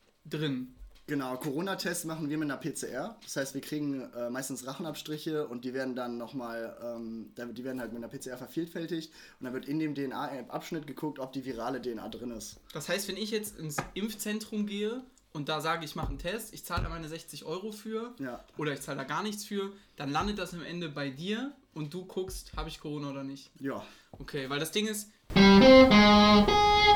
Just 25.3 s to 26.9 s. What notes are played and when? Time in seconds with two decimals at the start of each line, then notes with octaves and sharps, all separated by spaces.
25.37 G3
25.61 C4
25.91 G#3
26.48 G#4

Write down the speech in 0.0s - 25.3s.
drin. Genau, Corona-Tests machen wir mit einer PCR. Das heißt, wir kriegen äh, meistens Rachenabstriche und die werden dann nochmal, ähm, die werden halt mit einer PCR vervielfältigt und dann wird in dem DNA-Abschnitt geguckt, ob die virale DNA drin ist. Das heißt, wenn ich jetzt ins Impfzentrum gehe und da sage, ich mache einen Test, ich zahle da meine 60 Euro für Ja. oder ich zahle da gar nichts für, dann landet das am Ende bei dir und du guckst, habe ich Corona oder nicht. Ja, Okay, weil das Ding ist,